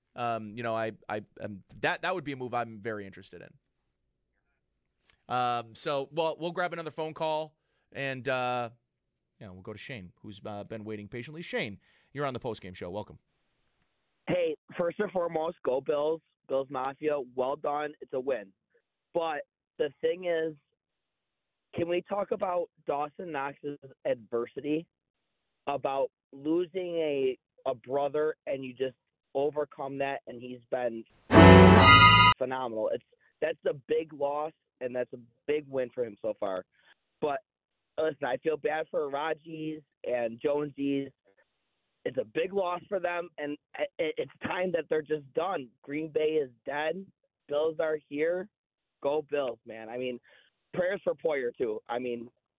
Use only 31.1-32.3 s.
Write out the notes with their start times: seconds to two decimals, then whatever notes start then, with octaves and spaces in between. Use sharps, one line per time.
31.31 B1 F#2 C3 E3 F#3 A3
31.80 A1 B5 D#6 F6 C7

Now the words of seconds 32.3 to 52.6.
phenomenal. It's that's a big loss and that's a big win for him so far. But listen, I feel bad for Raji's and Jonesies. It's a big loss for them, and it's time that they're just done. Green Bay is dead. Bills are here. Go Bills, man. I mean, prayers for Poyer too. I mean,